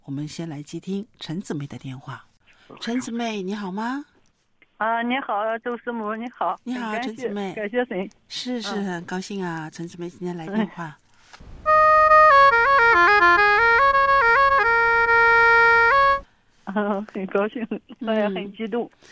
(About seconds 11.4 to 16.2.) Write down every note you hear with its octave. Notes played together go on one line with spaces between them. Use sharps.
D#5
D#5
C#5
A#4
C#5
A#4
F4
G#4
F4
G#4
A#4
C#5
C#5
C#5
A#4
C#5
C#5
G#4
A#4
A#4
C#5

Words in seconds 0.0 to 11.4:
我们先来接听陈姊妹的电话。陈姊妹，你好吗？啊，你好，周师母，你好。你好，陈姊妹。感谢神。是是，很高兴啊，陈姊妹今天来电话。